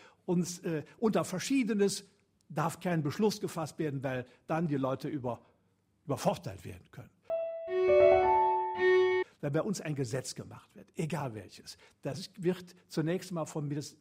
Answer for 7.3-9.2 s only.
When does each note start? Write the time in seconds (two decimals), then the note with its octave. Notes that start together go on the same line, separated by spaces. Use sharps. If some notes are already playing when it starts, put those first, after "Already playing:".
Already playing: E5
7.70 F#4
7.88 D5
8.00 E5
8.12 F#5
8.23 A5
8.77 F#4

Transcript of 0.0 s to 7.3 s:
Und äh, unter Verschiedenes darf kein Beschluss gefasst werden, weil dann die Leute über, übervorteilt werden können